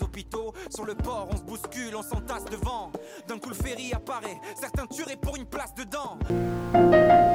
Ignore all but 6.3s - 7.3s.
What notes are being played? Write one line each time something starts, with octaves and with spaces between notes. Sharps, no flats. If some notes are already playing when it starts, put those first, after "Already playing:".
Already playing: A#2 F3
A#2 F3 F5
D#5
F5